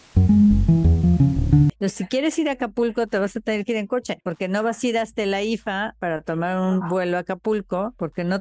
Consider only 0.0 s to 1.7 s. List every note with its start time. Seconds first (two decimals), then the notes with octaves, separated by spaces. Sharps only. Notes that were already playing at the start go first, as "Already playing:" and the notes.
0.16 F#2
0.29 G#3
0.50 F#1
0.68 E3
0.84 E2
1.03 F3
1.20 C#3
1.36 D1
1.52 D3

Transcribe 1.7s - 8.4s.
Entonces, si quieres ir a Acapulco, te vas a tener que ir en coche, porque no vas a ir hasta la IFA para tomar un vuelo a Acapulco, porque no